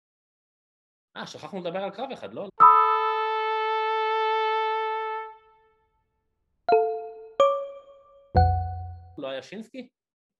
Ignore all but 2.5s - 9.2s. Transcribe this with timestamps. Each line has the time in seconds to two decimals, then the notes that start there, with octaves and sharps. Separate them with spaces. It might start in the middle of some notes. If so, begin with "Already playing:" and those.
2.60 A4 B5 D#6 E6
6.69 A4 F5
7.40 C#5 D6
8.35 B1 F2 F#5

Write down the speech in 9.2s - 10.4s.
לא היה שינסקי?